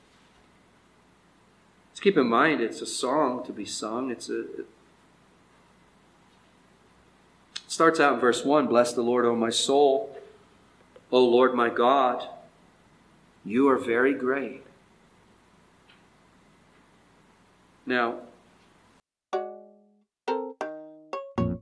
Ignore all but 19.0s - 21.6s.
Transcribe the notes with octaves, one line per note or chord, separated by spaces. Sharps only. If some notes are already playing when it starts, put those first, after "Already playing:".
G#3 F#4 D5
C4 A4 A#4
D#3
C#5
A1 F2 A#2 C#5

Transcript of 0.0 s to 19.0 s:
Let's keep in mind it's a song to be sung. It's a it starts out in verse 1 Bless the Lord, O my soul. O Lord my God, you are very great. Now,